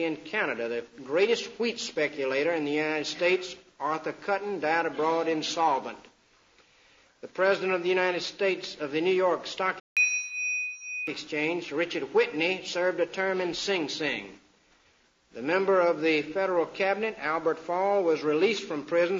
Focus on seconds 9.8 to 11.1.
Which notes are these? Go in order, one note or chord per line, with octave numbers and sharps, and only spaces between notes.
D#7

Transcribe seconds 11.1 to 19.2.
Exchange, Richard Whitney, served a term in Sing Sing. The member of the federal cabinet, Albert Fall, was released from prison